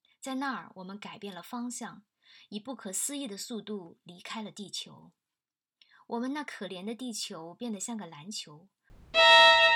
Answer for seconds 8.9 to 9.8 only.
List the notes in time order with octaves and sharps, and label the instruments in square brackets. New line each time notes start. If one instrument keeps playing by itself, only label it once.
[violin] E5 A#5